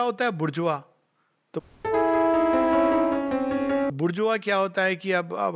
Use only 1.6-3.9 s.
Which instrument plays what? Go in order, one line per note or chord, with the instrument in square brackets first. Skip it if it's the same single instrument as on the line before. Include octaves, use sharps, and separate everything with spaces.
[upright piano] A4
[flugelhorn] E4 [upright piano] G#4
[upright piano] G#4
D#4
C4
C#4
D#4
C#4
C4
C#4
C#4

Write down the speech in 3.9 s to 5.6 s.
बुर्जुआ क्या होता है कि अब अब